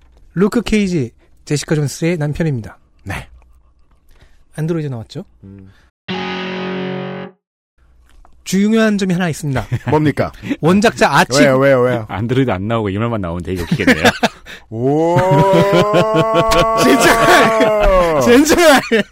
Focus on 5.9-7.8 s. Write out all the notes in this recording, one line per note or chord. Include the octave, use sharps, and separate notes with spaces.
F#3 G#4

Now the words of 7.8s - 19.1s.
중요한 점이 하나 있습니다. 뭡니까? 원작자 아치 왜요, 왜요, 왜요? 안드로이드 안 나오고 이 말만 나오면 되게 웃기겠네요. 오, 진짜! 진짜!